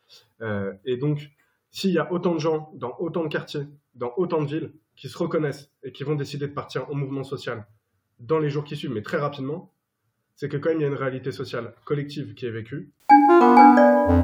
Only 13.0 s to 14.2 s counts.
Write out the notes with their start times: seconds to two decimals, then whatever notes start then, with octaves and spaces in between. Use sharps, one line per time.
13.09 D4 G#5
13.29 F4
13.41 B3 A#4 D6
13.57 D4 B4 G#5
13.77 D5
14.07 F2